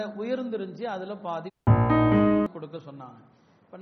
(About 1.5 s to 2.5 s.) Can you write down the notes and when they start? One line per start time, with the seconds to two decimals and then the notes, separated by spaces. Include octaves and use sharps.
1.67 A#1
1.90 D#4
2.12 G#3